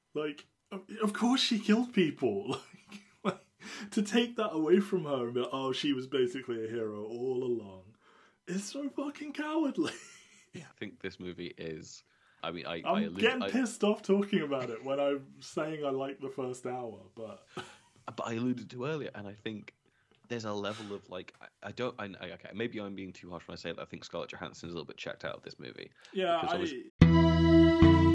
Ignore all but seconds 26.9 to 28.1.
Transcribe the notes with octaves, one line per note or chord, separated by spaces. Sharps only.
E2 E3 E4 B5
F2 D3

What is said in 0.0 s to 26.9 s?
Like, of course she killed people. Like, like to take that away from her and be like, oh, she was basically a hero all along, is so fucking cowardly. I think this movie is. I mean, I, I'm I allude- getting I- pissed off talking about it when I'm saying I like the first hour, but but I alluded to earlier, and I think there's a level of like I, I don't I, I- okay maybe I'm being too harsh when I say that I think Scarlett Johansson is a little bit checked out of this movie. Yeah, I I, was-